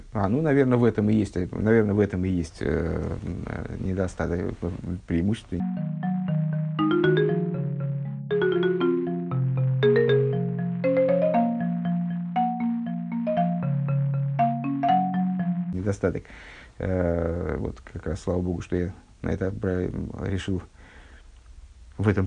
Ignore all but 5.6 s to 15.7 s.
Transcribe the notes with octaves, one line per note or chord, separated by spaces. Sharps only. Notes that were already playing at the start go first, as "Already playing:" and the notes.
Already playing: F#3 A#3
D#3
F#3
D#3
D#3
G#3 D#4
F4
D#3 F#4
G#4
F3
C#3
C#3
G#3
F3 G#4
F#4
F3 F4
F#4
C4 F4
F3
C3
C3
A#3 G#4
A#4
C3 G#4
F3
F3
C#4 C5
C5
F3 C#5
D#5
A#3 F5
F3
F3
F3
A#3 F#5
A#3
F3
A#3
D#5
F3 F5
C#3
C#3
C#3
A#3 F5
C#4
F5
F#3 F#5
F#3
F3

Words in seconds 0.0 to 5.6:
а, ну, наверное, в этом и есть, наверное, в этом и есть э, недостаток, преимущество и